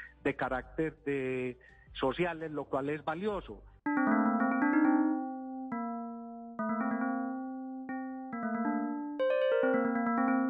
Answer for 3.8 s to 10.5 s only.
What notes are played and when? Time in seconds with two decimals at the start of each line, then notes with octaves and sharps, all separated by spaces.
3.86 D4
3.97 C4
4.07 A3
4.12 A#3
4.26 A#3
4.40 C4
4.51 C4
4.62 D4
4.73 D#4
4.85 C4
5.72 A#3
6.59 A3
6.69 A#3
6.81 C4
6.91 A#3
7.01 C4
7.89 C4
8.33 A#3
8.43 A3
8.55 A#3
8.65 D4
9.20 C5
9.30 D5
9.42 C5
9.52 A#4
9.63 C4
9.74 A#3
9.85 A#3
9.96 A#3
10.07 A#3
10.18 C4
10.28 C4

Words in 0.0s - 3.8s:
de carácter de sociales, lo cual es valioso,